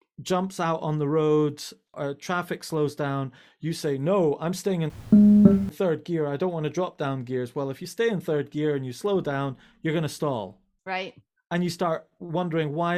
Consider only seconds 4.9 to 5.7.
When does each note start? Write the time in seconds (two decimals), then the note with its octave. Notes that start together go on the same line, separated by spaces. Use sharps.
5.12 G#3
5.45 G3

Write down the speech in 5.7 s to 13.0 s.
third gear i don't want to drop down gears well if you stay in third gear and you slow down you're going to stall right and you start wondering why